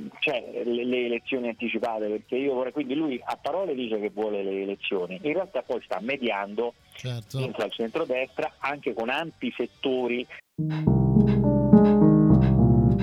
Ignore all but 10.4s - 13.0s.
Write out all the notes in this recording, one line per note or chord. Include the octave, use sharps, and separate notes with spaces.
D#3
C2
G#3
D4
G#3
D#3
C2
A#2
G3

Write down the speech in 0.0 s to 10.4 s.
cioè, le, le elezioni anticipate perché io vorrei, quindi lui a parole dice che vuole le elezioni, in realtà poi sta mediando Certo. dentro al centrodestra anche con ampi settori